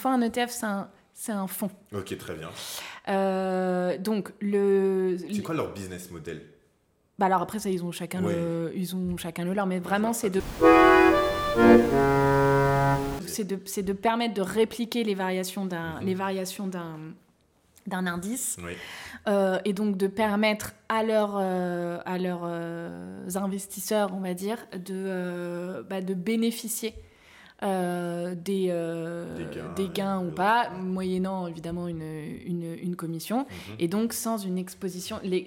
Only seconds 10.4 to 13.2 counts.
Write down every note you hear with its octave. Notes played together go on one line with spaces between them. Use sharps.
E4 F#4 G#4 B4
D5
G2 A#2 A#3 F4 A#4
C#3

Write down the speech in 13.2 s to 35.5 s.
c'est de c'est de permettre de répliquer les variations d'un mhm. les variations d'un d'un indice euh, et donc de permettre à leurs euh, à leurs euh, investisseurs on va dire de bah, de bénéficier euh, des, euh, des, gains, ou pas, moyennant évidemment une, une, commission. Mhm. Et donc sans une exposition,